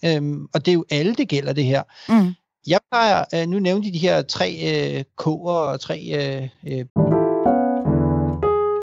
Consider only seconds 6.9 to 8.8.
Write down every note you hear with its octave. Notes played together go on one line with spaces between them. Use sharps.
A2 D#3 E3 G3 D4
E4 F4 G4 A4
B3 C#4 C#5 F5 F#5
E2 D3 E3
G#4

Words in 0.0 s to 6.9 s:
Øhm, og det er jo alle, det gælder det her. Mm. Jeg plejer, øh, nu nævnte de de her tre øh, K'er og tre øh, øh